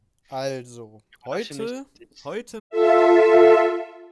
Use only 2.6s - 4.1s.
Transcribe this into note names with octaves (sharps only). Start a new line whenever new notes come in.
F4 A4 E5